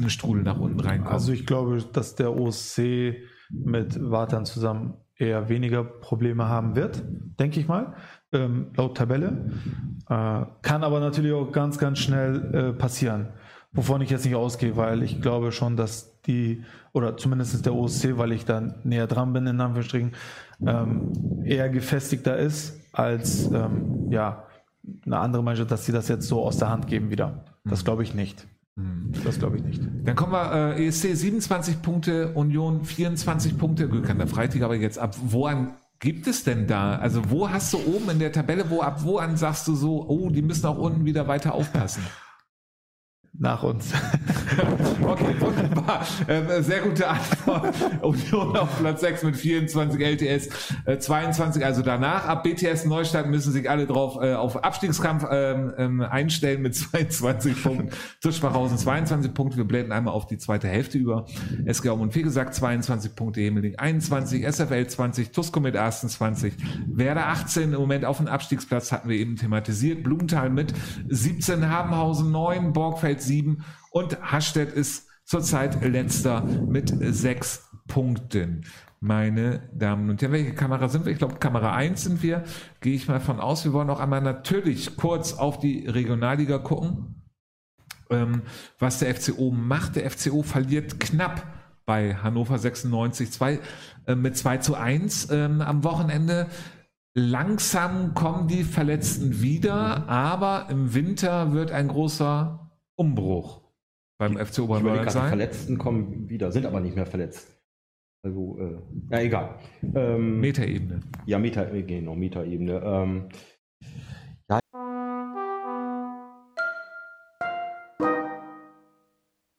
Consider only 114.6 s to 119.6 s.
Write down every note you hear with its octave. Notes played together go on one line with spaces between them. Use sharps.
B3
G4
B3
E5 F6
F5
D#4 B4 D#5 G5